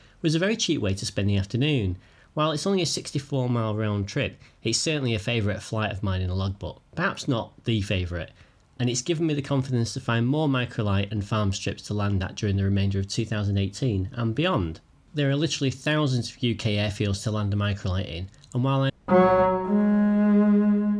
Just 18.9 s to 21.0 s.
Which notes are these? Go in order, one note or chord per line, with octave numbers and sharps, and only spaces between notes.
F#3
G#3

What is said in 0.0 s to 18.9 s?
was a very cheap way to spend the afternoon. While it's only a 64 mile round trip, it's certainly a favourite flight of mine in the logbook, perhaps not the favourite, and it's given me the confidence to find more microlight and farm strips to land at during the remainder of 2018 and beyond. There are literally thousands of UK airfields to land a microlight in, and while I